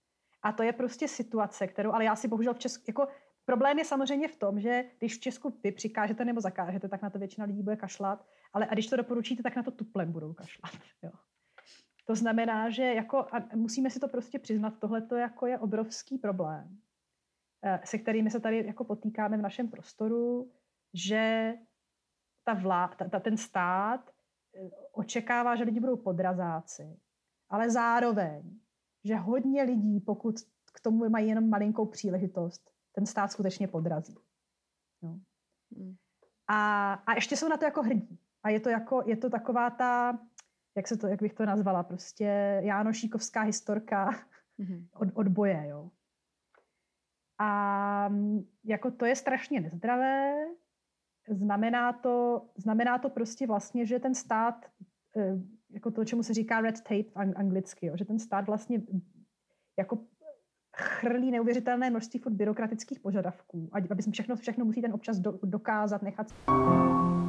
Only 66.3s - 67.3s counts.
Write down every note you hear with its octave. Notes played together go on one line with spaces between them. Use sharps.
C3 C#6
F3
C#6